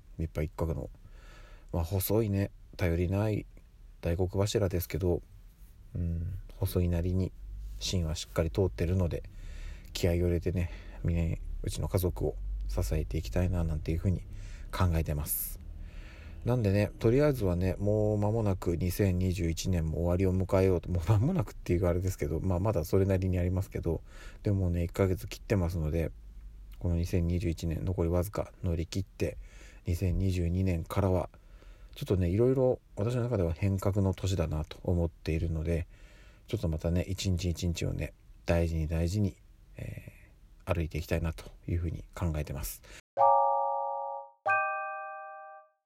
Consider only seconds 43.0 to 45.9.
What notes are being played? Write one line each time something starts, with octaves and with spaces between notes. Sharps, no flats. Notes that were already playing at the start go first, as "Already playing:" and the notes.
C#5 F5 G5 G#5 A#5 D6
D#5 G5 D6 G6 D#7